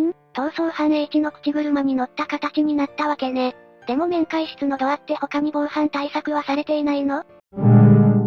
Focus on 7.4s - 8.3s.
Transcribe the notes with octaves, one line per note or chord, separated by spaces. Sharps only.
A#2 D3 G3 G#3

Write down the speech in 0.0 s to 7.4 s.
逃走犯 H の口車に乗った形になったわけね。でも面会室のドアって他に防犯対策はされていないの？